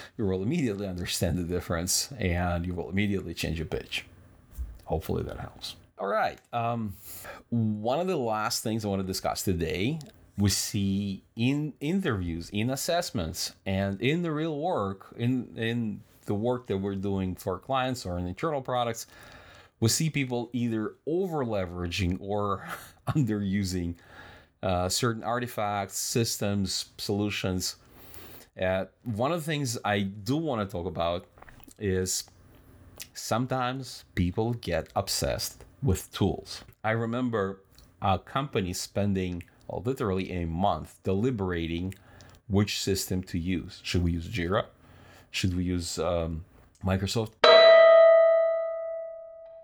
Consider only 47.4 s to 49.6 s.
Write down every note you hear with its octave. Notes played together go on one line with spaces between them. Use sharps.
D#5 E5